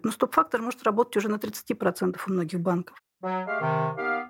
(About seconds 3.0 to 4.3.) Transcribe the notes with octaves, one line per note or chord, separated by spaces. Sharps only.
F#3
G#3 A3 G4 F5
C3 D#3
D#2 B3 G4 F5